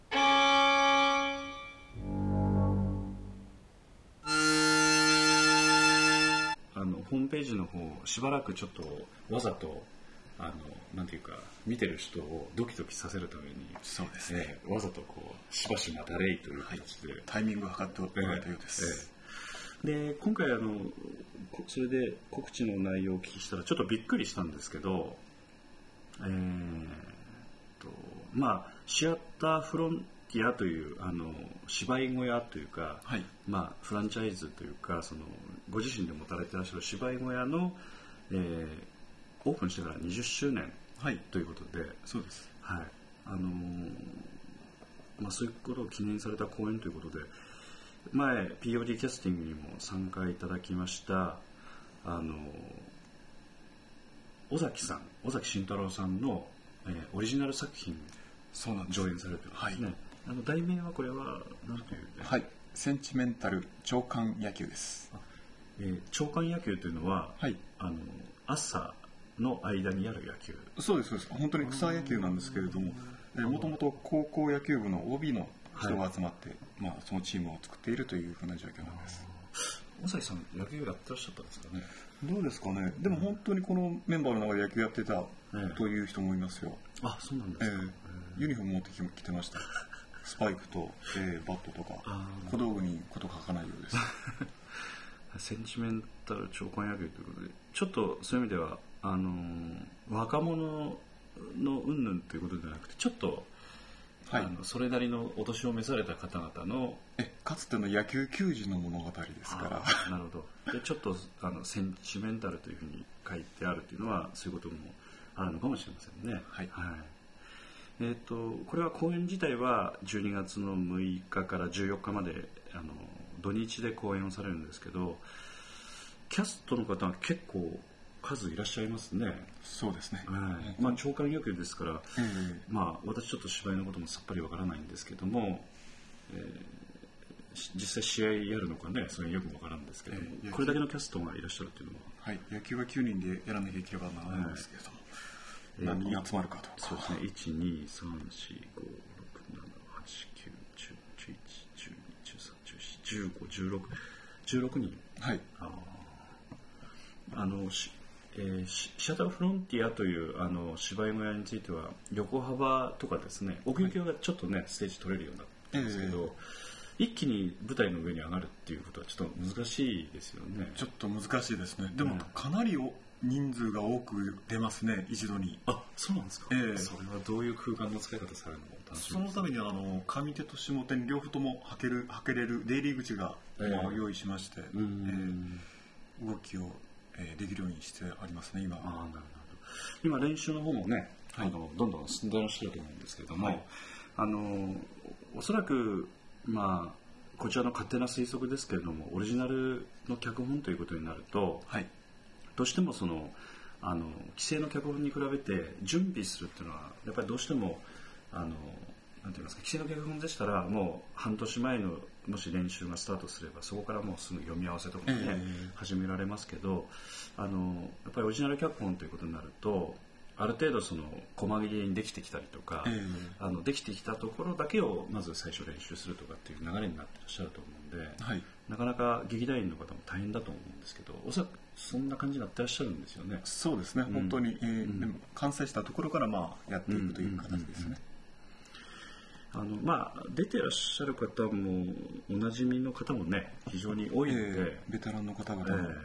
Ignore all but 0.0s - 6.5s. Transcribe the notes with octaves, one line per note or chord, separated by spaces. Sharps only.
C#4 D6
G1
D#3 A5 F6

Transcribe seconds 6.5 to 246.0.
あのホームページの方しばらくちょっとわざとあのなんていうか見てる人をドキドキさせるためにそうですね。えーわざとこうしばしばだれいという形で、タイミングを測っておられたようです。ええ。で今回あのこそれで告知の内容をお聞きしたらちょっとびっくりしたんですけどえーっとまあシアターフロンティアというあの芝居小屋というか、はいまあ、フランチャイズというかそのご自身で持たれていらっしゃる芝居小屋の、えー オープンしてから20周年はい。ということで、そうです。はいあのーまあ、そういうことを記念された公演ということで 前 POD キャスティングにも参加いただきました あのー尾崎さん尾崎慎太郎さんの、えーオリジナル作品そうなん。上演されてるんですね、あの題名はこれは何という、はい。センチメンタル長官野球です。えー長官野球というのは、はい。あの朝の間にやる野球。そうですそうです。本当に草野球なんですけれども もともと高校野球部の OB の 人が集まって、まあ、そのチームを作っているというふうな状況なんです。尾崎さん野球やってらっしゃったんですかね？どうですかね？でも本当にこのメンバーの中で野球やってたええという人もいますよ、あそうなんでえすか、えユニフォーム持ってき来てましたスパイクと、ええバットとか小道具にこと書かないようです。センチメンタル長官野球ということでちょっとそういう意味ではあのー若者の云々ということではなくてちょっと、はい。あのそれなりのお年を召された方々のえかつての野球球児の物語ですから。なるほど。でちょっとあのセンチメンタルというふうに書いてあるというのはそういうこともあるのかもしれませんね。はい えー、とこれは公演自体は12月の6日から14日まであの 土日で公演をされるんですけどキャストの方は結構数いらっしゃいますね。そうですね、はい。まあ、長官野球ですから、ええ。まあ、私ちょっと芝居のこともさっぱりわからないんですけども、えーし実際試合やるのかねそれよくわからんですけども、ええ。これだけのキャストがいらっしゃるっていうのは。はい、野球は9人でやらなきゃいけなばならないんですけれども、え 何人集まるかと。そうですね。1 2 3 4 5 6 7 8 9 10 11 12 13 14 15 16 16人。はい。あのしえーシシアターフロンティアというあの芝居小屋については横幅とかですね奥行きがちょっとねステージ取れるようになったんですけど、一気に舞台の上に上がるっていうことはちょっと難しいですよね。ちょっと難しいですね。でもうん。かなりお人数が多く出ますね一度に。あそうなんですか、ええ。それはどういう空間の使い方されるの？か楽そのためにはあの上手と下手に両方とも履ける履けれる出入り口が、ええ。まあ、用意しまして、うんええ動きを、えーできるようにしてありますね今。ああなるほど今練習の方もね、はい。あのどんどん進んでらっしゃると思うんですけれども、はい。あのおそらくまあこちらの勝手な推測ですけれどもオリジナルの脚本ということになるとはいどうしてもそのあの既成の脚本に比べて準備するっていうのはやっぱりどうしてもあのなんて言いますか既成の脚本でしたらもう半年前のもし練習がスタートすればそこからもうすぐ読み合わせとかもね、ええ。始められますけどあのやっぱりオリジナル脚本ということになるとある程度その細切れにできてきたりとか、ええ。あのできてきたところだけをまず最初練習するとかっていう流れになってらっしゃると思うんで、はい。なかなか劇団員の方も大変だと思うんですけどおそらくそんな感じになってらっしゃるんですよね。そうですね、本当に、えーでも完成したところからまあやっていくという形ですね、あのまあ出てらっしゃる方もおなじみの方もね非常に多いので、えーベテランの方々も